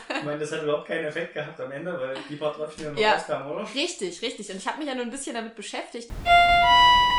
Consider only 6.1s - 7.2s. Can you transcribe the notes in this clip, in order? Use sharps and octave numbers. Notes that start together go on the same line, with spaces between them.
F5
B5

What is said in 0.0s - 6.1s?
Ich meine, das hat überhaupt keinen Effekt gehabt am Ende, weil die paar Tröpfchen ja rauskamen, oder? Richtig, richtig. Und ich habe mich ja nur ein bisschen damit beschäftigt.